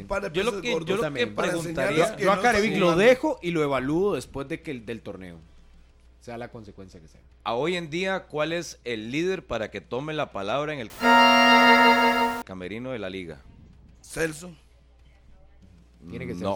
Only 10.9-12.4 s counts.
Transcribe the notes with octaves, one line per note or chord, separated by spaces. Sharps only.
B3 A#4 C#5 E5 F5 A#5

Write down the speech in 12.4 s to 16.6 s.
camerino de la liga? Celso, Tiene que ser No.